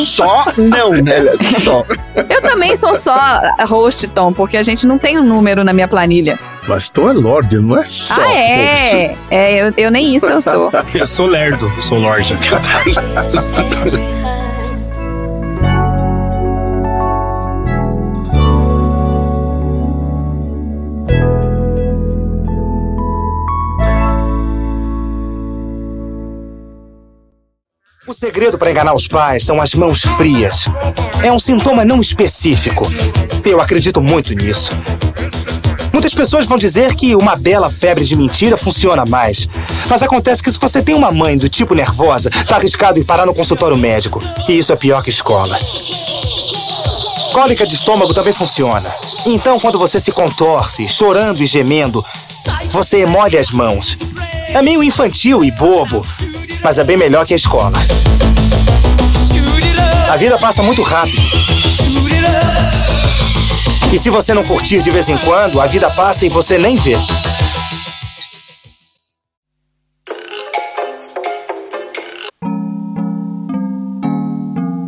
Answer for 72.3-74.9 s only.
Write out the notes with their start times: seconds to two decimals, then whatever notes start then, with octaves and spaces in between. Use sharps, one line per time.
72.42 F3 G#3 C#4 A#5
72.96 F3 G#3 C#4
73.49 G3 C4
74.03 D#3 G3 A#3 C#4 G#5
74.56 F3 C4